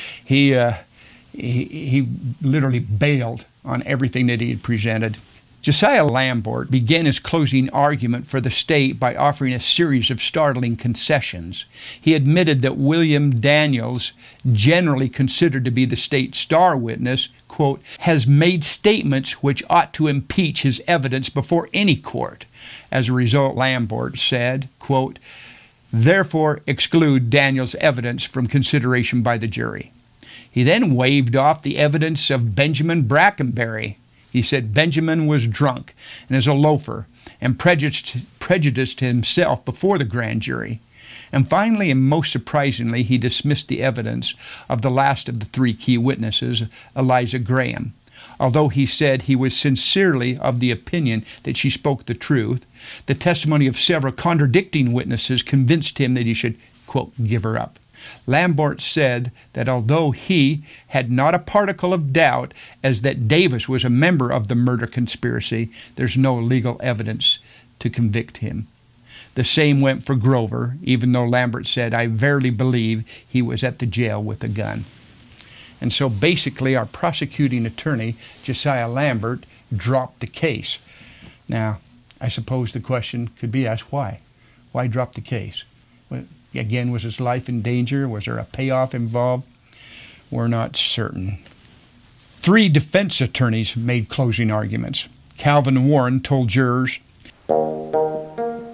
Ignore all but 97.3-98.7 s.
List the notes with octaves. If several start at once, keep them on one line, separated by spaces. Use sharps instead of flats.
D#2
D#3
A#3